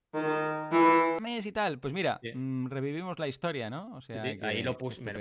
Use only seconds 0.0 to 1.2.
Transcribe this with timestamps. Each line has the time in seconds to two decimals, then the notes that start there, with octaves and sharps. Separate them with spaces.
0.14 D#3
0.71 E3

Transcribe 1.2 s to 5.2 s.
mes y tal. Pues mira, mm, revivimos la historia, ¿no? O sea, ahí lo puse, me lo